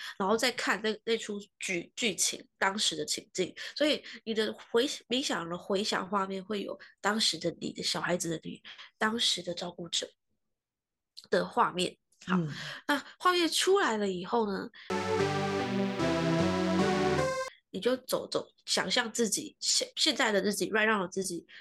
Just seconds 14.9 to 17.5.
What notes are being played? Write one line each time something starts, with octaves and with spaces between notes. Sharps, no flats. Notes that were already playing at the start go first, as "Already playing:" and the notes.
Already playing: G2 F#3 A4
G2 D3 G3 G4
B2 G3
E2 C3 E3 E4
F#2 F#3 E4
E2 D3 G3 F#4
C5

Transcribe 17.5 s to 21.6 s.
你就走走，想象自己现现在的自己，right 让自己